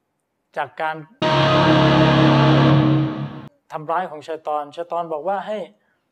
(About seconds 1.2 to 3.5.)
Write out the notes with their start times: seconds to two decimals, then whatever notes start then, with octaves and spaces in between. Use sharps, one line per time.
1.22 C#2 D#4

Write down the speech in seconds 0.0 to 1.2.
จากการ